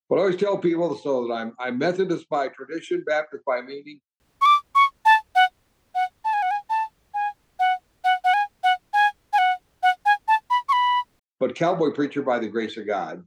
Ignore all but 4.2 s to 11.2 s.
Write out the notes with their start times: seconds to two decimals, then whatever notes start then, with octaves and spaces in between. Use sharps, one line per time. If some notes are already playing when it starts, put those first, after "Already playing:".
4.41 C#6
4.46 D6
4.75 C#6
5.05 A5
5.35 F#5
5.95 F#5
6.25 A5
6.33 G#5
6.42 F#5
6.51 G#5
6.70 A5
7.14 G#5
7.59 F#5
8.04 F#5
8.24 F#5
8.34 G#5
8.64 F#5
8.93 G#5
9.33 G#5
9.38 F#5
9.83 F#5
10.06 G#5
10.28 A5
10.50 B5
10.69 C#6
10.73 B5